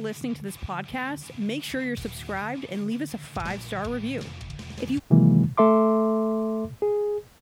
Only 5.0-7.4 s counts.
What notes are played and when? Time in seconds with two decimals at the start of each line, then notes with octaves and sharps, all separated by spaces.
5.10 C3 D#3 E3 F#3 G#3 A#3
5.57 A3 A4 E5 C6 D6
6.82 G#4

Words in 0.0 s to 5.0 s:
listening to this podcast, make sure you're subscribed and leave us a five star review. If you